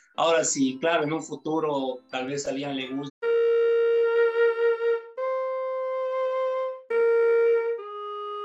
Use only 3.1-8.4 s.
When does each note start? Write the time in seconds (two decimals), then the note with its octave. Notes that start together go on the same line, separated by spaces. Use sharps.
3.23 A#4
5.18 C5
6.91 A#4
7.78 G#4